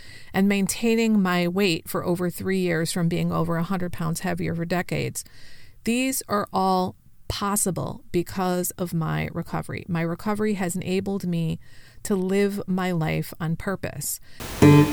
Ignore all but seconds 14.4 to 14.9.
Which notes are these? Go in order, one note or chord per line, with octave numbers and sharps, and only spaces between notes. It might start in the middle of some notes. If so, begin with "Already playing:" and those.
D3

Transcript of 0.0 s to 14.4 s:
and maintaining my weight for over three years from being over 100 pounds heavier for decades. These are all possible because of my recovery. My recovery has enabled me to live my life on purpose.